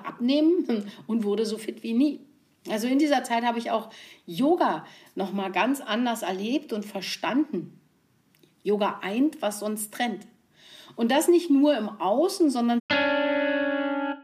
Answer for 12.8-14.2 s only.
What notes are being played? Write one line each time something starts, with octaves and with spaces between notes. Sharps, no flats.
C#4 D4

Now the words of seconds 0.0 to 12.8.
abnehmen und wurde so fit wie nie. Also in dieser Zeit habe ich auch Yoga noch mal ganz anders erlebt und verstanden. Yoga eint, was sonst trennt. Und das nicht nur im Außen, sondern